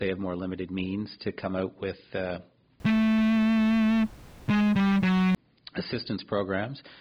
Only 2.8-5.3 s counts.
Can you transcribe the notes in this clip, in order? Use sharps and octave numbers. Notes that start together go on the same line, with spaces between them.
A3
G#3
G3
F#3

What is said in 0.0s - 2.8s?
they have more limited means to come out with uh,